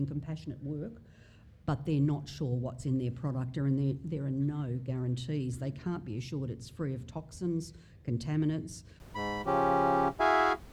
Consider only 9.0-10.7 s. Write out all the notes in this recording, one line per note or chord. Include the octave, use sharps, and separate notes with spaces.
G#2 B5
C#3 F3 C#4 G4
E4 F#4 G#4 E5 F5 G#5